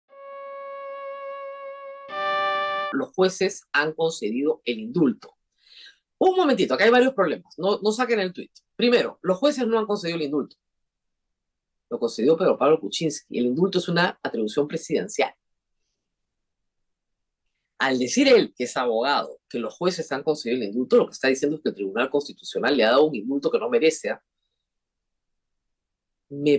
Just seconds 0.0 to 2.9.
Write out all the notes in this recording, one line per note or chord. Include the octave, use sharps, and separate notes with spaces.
C#5
G4 D5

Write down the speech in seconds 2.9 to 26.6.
los jueces han concedido el indulto. Un momentito, acá hay varios problemas. No, no saquen el tuit. Primero, los jueces no han concedido el indulto. Lo concedió Pedro Pablo Kuczynski. El indulto es una atribución presidencial. Al decir él, que es abogado, que los jueces han concedido el indulto, lo que está diciendo es que el Tribunal Constitucional le ha dado un indulto que no merece. ¿ah? Me